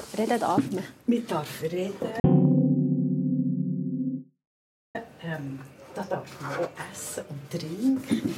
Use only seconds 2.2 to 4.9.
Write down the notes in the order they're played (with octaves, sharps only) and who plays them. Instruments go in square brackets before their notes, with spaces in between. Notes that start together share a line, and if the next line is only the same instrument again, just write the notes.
[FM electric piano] D3 D#3 F3 F#3 B3 C4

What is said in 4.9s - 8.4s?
ähm, da darf man auch essen und trinken.